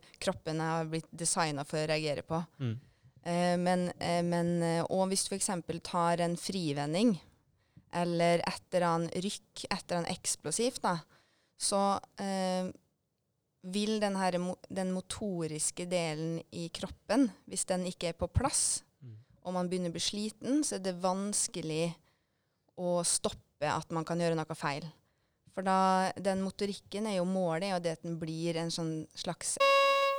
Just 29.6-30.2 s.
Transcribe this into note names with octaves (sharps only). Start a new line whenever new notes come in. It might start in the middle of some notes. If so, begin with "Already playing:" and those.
Already playing: C#5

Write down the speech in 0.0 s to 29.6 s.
kroppen har blitt designa for å reagere på. Mm. Eh, men, eh, men, eh, og hvis du f.eks. tar en frivending, eller et eller annet rykk, et eller annet eksplosivt, da, så eh, vil den, her, den motoriske delen i kroppen, hvis den ikke er på plass, Mm. og man begynner å bli sliten, så er det vanskelig å stoppe at man kan gjøre noe feil. For da, den motorikken er jo målet, og det at den blir en sånn slags